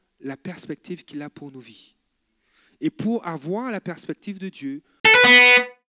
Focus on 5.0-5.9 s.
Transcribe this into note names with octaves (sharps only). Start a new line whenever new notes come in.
A4
B4
B3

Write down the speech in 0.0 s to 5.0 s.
la perspective qu'il a pour nos vies. Et pour avoir la perspective de Dieu,